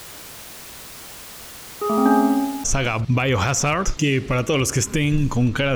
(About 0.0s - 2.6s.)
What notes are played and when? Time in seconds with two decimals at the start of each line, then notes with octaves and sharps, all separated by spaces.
1.81 G#4
1.90 A3
1.98 C4
2.06 C#4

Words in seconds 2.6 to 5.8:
saga Biohazard, que para todos los que estén con cara